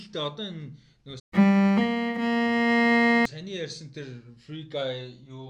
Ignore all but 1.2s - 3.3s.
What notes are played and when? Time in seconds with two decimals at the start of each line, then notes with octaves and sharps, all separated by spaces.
1.34 G3
1.77 A#3
2.19 A#3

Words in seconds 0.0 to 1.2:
л дээ одоо энэ нөгөө